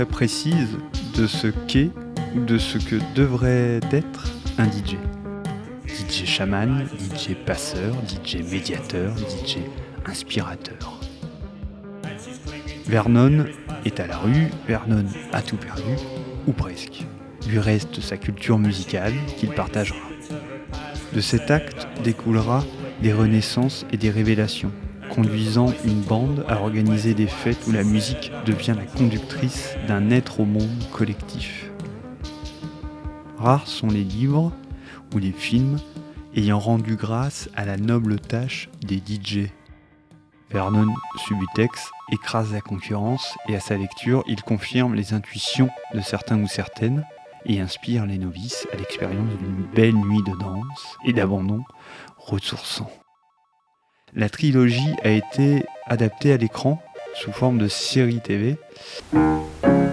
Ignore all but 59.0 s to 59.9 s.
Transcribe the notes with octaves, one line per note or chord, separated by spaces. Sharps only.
D#2 D#3
C#2 C#3 F3 C#5